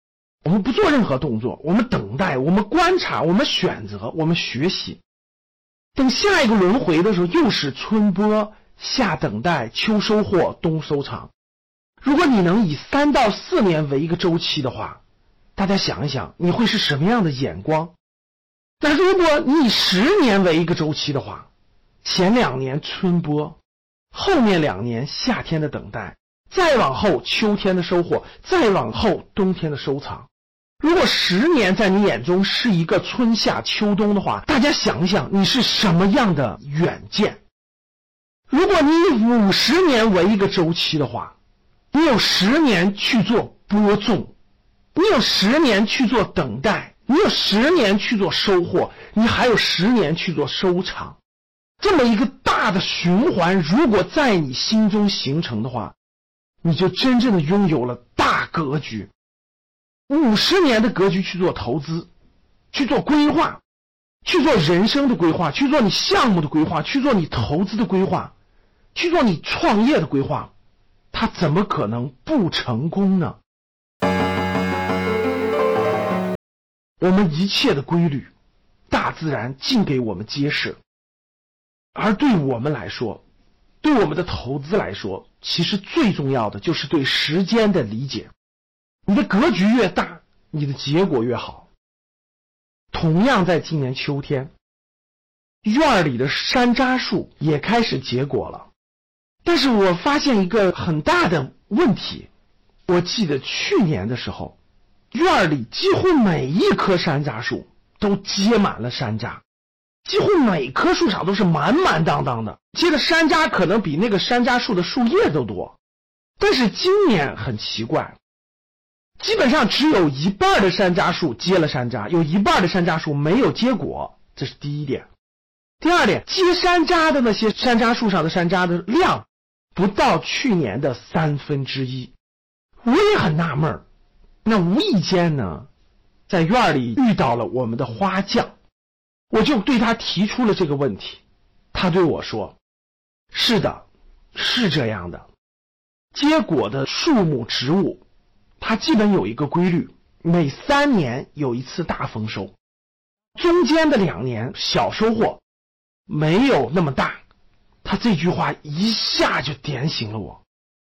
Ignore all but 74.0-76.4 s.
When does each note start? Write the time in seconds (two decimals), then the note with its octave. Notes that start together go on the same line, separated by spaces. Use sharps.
74.02 F#2 D5
74.20 F#2
74.37 F#2
74.55 F#2
74.72 F#3
74.89 F#2
75.07 A3
75.24 C4
75.41 A3
75.53 D5
75.59 A3 C5
75.75 A2
75.85 D#5
75.93 A2
76.10 F#3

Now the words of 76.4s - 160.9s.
我们一切的规律，大自然尽给我们揭示，而对我们来说，对我们的投资来说，其实最重要的就是对时间的理解。你的格局越大，你的结果越好。同样，在今年秋天，院里的山楂树也开始结果了。但是我发现一个很大的问题。我记得去年的时候，院里几乎每一棵山楂树都结满了山楂，几乎每棵树上都是满满当当的，结的山楂可能比那个山楂树的树叶都多。但是今年很奇怪。基本上只有一半的山楂树结了山楂，有一半的山楂树没有结果，这是第一点。第二点，结山楂的那些山楂树上的山楂的量不到去年的三分之一。我也很纳闷儿，那无意间呢，在院里遇到了我们的花匠，我就对他提出了这个问题。他对我说：“是的，是这样的，结果的树木植物。”它基本有一个规律，每三年有一次大丰收，中间的两年小收获，没有那么大。他这句话一下就点醒了我，